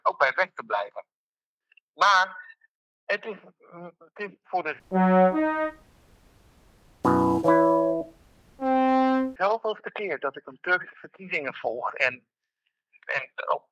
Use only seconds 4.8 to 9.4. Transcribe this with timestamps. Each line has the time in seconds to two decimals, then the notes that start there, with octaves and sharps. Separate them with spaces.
4.93 F#3
5.33 D#4
7.05 F#2 B2 E4
7.44 E3 E4 C#5
8.62 C4